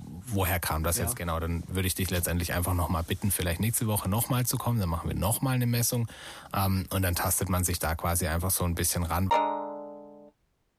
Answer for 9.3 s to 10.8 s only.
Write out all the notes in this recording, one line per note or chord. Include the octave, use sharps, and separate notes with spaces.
D3 G#3 D5 A#5